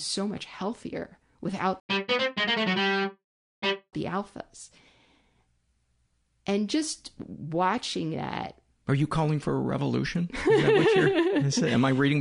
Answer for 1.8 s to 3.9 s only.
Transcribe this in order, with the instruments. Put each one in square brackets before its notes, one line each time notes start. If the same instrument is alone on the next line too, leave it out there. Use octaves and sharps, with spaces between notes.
[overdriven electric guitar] G3
B3
C4
G#3
A#3
A3
F#3
G3
G3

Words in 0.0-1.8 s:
so much healthier without